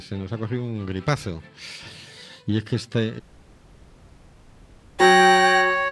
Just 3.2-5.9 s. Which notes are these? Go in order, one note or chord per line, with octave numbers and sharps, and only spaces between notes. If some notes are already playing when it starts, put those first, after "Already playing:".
F#3 C#5 G5 F#6 A#6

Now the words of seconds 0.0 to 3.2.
se nos ha cogido un gripazo. Y es que este-